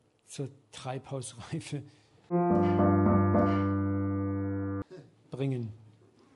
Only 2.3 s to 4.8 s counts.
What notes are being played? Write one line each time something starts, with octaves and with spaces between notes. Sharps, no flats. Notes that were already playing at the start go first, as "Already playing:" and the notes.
Already playing: F3
G2
G2
G2
G2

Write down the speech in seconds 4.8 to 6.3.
bringen.